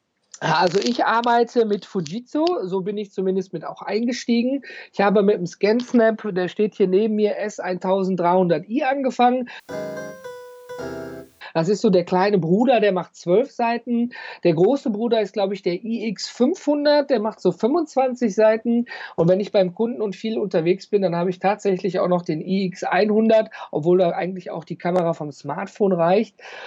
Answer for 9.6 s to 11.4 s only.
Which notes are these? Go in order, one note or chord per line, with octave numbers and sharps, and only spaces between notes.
F#2 D#3 G#3 B4
C5
B4
B4
E2 C3 E3 A#4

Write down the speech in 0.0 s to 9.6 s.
Also ich arbeite mit Fujitsu, so bin ich zumindest mit auch eingestiegen. Ich habe mit dem ScanSnap, der steht hier neben mir, S1300i angefangen.